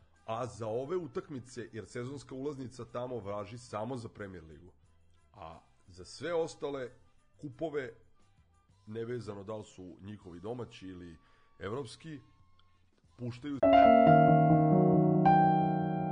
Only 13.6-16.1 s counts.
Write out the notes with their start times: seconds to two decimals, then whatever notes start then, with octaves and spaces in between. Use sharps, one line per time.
13.63 C#4 E5
13.73 F5
13.82 A#3 E5
14.06 D#3 F5
14.27 D#3
14.50 D#3
14.71 F#3
14.93 D#3
15.15 F#3
15.25 G5